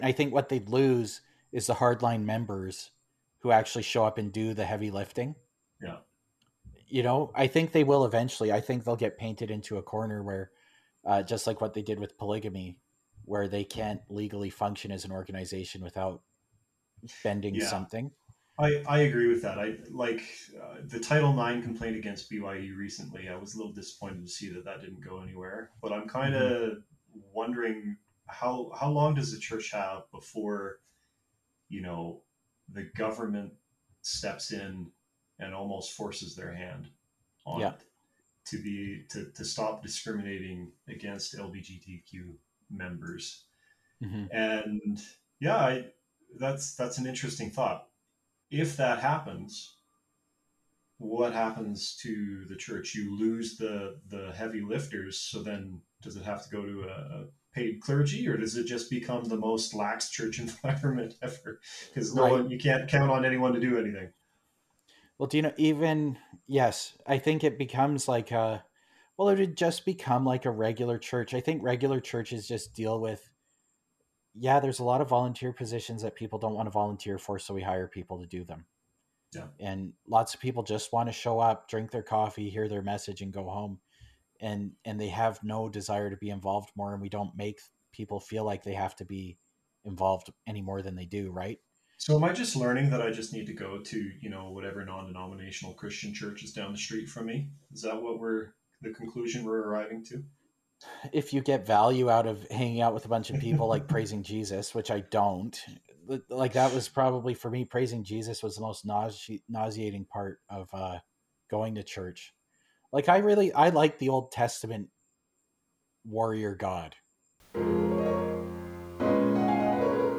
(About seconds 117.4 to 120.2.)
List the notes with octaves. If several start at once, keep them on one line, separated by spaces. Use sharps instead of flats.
F2 F3 G#3 A#4
G#4
A#4
C#5
D#5
A#4 C#5
A#2 G#3 C#4 B4 D#5
D#5 F#5
F5 G#5
D#5 F#5
B4 D#5
A#4 C#5
G#4 B4
A#4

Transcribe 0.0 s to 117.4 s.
And I think what they'd lose is the hardline members who actually show up and do the heavy lifting. Yeah you know, I think they will eventually. I think they'll get painted into a corner where, uh, just like what they did with polygamy, where they can't legally function as an organization without bending yeah. something. I, I agree with that. I like uh, the Title IX complaint against BYU recently. I was a little disappointed to see that that didn't go anywhere. But I'm kind of mm-hmm. wondering how how long does the church have before, you know, the government steps in and almost forces their hand on yeah. it to be to, to stop discriminating against LGBTQ members. Mm-hmm. And yeah, I, that's that's an interesting thought. If that happens, what happens to the church? You lose the the heavy lifters. So then, does it have to go to a, paid clergy, or does it just become the most lax church environment ever? Because no right. one, you can't count on anyone to do anything. Well, do you know, even, yes, I think it becomes like a, well, it would just become like a regular church. I think regular churches just deal with, yeah, there's a lot of volunteer positions that people don't want to volunteer for, so we hire people to do them. Yeah. And lots of people just want to show up, drink their coffee, hear their message, and go home. And and they have no desire to be involved more, and we don't make people feel like they have to be involved any more than they do, right? So am I just learning that I just need to go to, you know, whatever non-denominational Christian church is down the street from me? Is that what we're the conclusion we're arriving to? If you get value out of hanging out with a bunch of people like praising Jesus, which I don't, like that was probably for me praising Jesus was the most nause- nauseating part of uh, going to church. Like I really I like the Old Testament warrior God